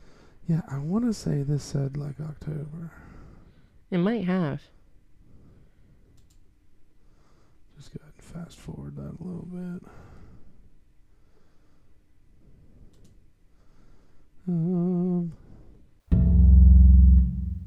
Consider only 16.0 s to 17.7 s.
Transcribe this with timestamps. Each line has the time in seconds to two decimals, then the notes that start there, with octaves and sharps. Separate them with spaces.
16.12 C2 F2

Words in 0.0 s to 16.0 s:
yeah, I want to say this said like October. It might have. Just go ahead and fast forward that a little bit. Um,